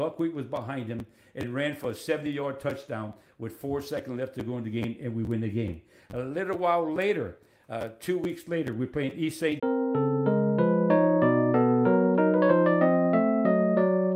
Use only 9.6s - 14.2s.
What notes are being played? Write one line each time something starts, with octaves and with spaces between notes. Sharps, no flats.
C4 A#4
C#3 A4
G#3 A#4
F3 B4
D#4 C#5
B2 D5
B3 A4
F#3 A#4
D#4 A#4
B4
C#5
F3 C5
D5
C4 D#5
A3 E5
F#3 D#5
F#3 D5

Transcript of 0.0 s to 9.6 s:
Buckwheat was behind him and ran for a 70 yard touchdown with four seconds left to go in the game, and we win the game. A little while later, uh, two weeks later, we're playing East St.